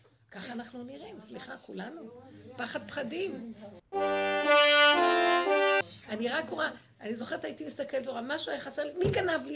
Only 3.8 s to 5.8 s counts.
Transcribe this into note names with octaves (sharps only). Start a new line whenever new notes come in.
G2 G3 D4 G4
D4
A2 A3 C4 F4
D4 G4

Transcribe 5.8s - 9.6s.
אני רק רואה, אני זוכרת הייתי מסתכלת ורואה, משהו היה חסר לי, מי גנב לי?